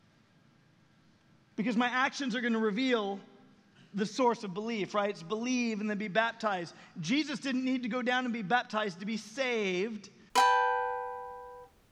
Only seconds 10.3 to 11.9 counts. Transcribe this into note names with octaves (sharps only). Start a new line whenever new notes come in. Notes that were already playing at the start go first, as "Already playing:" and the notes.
B4 G5 A5